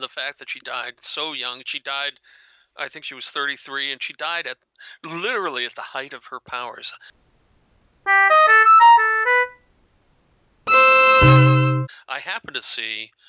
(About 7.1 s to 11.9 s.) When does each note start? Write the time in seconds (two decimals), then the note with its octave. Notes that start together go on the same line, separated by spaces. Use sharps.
8.07 G4
8.30 D#5
8.48 A4
8.65 E6
8.80 A#5
8.98 A4
9.26 B4
10.69 C5 E6
11.21 C3 D#4